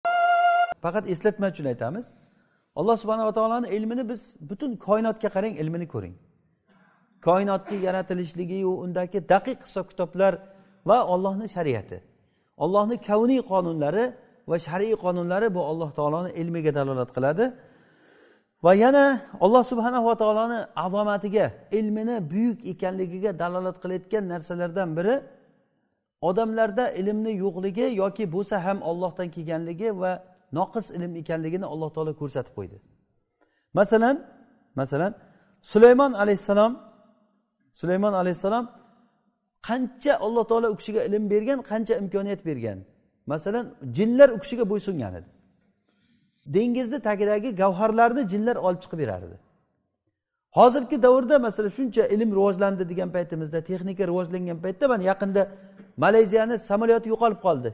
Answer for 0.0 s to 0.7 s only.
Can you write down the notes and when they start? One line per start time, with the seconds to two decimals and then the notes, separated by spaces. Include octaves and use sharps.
0.05 F5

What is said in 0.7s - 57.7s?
Faqat eslatma uchun aytamiz. Alloh subhanava taoloni ilmini biz butun koinotga qarang ilmini ko'ring. Koinotni yaratilishligiyu undagi daqiq hisob kitoblar va ollohni shariati. Ollohni kavniy qonunlari va shar'iy qonunlari bu alloh taoloni ilmiga dalolat qiladi. Va yana alloh subhanava taoloni azomatiga ilmini buyuk ekanligiga dalolat qilayotgan narsalardan biri odamlarda ilmni yo'qligi yoki bo'lsa ham ollohdan kelganligi va noqis ilm ekanligini alloh taolo ko'rsatib qo'ydi. Masalan masalan sulaymon alayhissalom sulaymon alayhissalom qancha alloh taolo u kishiga ilm bergan qancha imkoniyat bergan. Masalan jinlar u kishiga bo'ysungan edi. Dengizni tagidagi gavharlarni jinlar olib chiqib berardi. Hozirgi davrda masalan shuncha ilm rivojlandi degan paytimizda texnika rivojlangan paytda mana yaqinda malayziyani samolyoti yo'qolib qoldi.